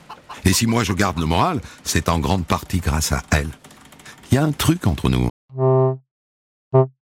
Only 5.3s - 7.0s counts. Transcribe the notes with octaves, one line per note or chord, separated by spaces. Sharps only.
C3
C3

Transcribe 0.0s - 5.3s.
Et si moi je garde le moral, c'est en grande partie grâce à elle. Il y a un truc entre nous.